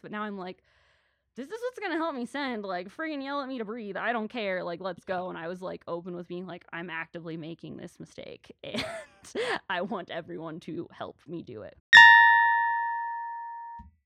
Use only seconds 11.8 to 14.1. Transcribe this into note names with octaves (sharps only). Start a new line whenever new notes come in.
A#5 A6 A#6